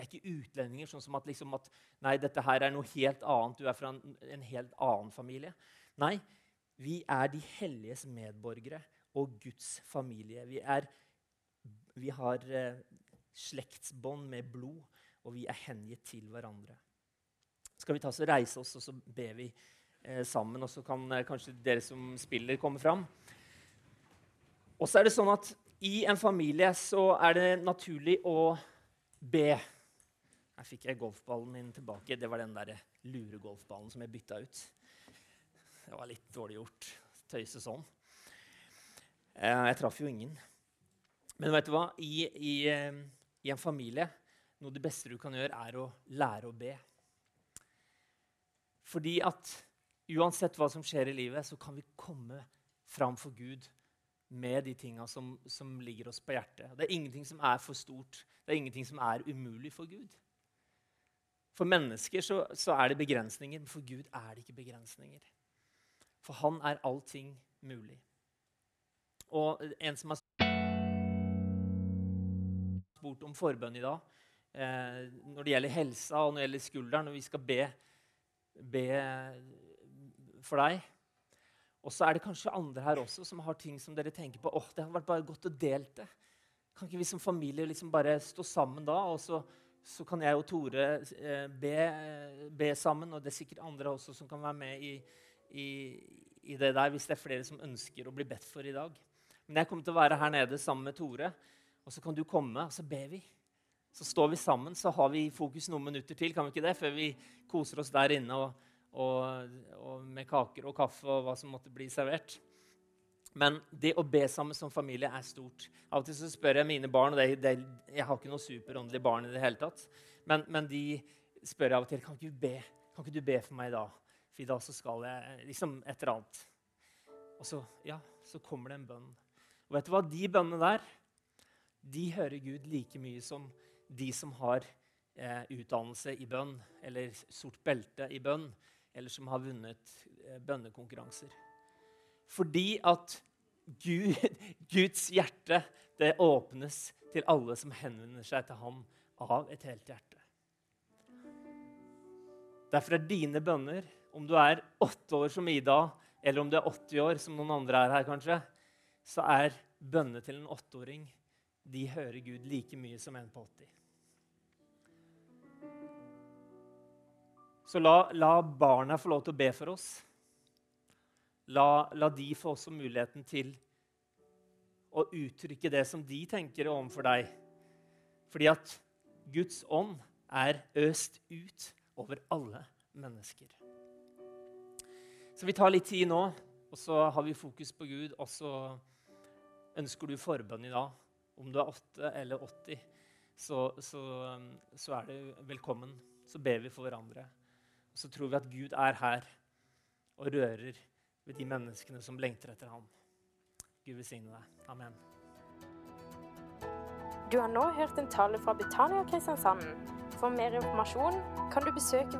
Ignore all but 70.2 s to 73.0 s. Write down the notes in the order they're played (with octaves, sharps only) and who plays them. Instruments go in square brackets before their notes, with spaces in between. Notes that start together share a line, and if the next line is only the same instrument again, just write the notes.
[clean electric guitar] F#2 A3 B4 E5 F#5